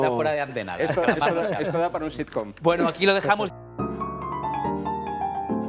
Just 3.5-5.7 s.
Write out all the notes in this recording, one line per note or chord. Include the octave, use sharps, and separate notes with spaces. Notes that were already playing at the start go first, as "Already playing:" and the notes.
Already playing: A#1
C#2 C#3 F#3 A3 D#6
C#6
C6
B5
A5
G#5
D#2 D#3 G3 A#3 D4 A#5
A5
G#5
G5
G5
A2 F#3 A3 C4 G#5